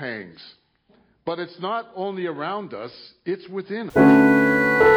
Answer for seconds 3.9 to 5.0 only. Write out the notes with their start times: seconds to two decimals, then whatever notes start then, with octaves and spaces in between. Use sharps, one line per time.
3.96 D3 A3 C#4 F#4 B4
4.80 A4